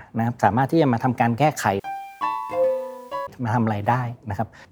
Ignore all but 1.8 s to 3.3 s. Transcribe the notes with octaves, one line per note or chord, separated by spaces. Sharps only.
G5
A5 B5 C#6
D#2 C5 F5
B3
C#5 B5